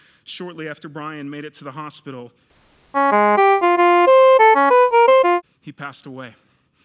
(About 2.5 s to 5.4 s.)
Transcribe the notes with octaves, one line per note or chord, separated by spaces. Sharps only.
C#4
G#3
G4
F4
F4
C5
A4
C#4
B4
A#4
C5
F4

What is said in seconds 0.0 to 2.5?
shortly after Brian made it to the hospital,